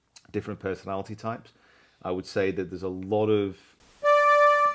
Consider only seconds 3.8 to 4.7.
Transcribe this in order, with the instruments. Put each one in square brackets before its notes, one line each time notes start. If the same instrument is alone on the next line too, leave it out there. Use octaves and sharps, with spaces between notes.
[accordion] D5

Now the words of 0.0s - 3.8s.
different personality types. I would say that there's a lot of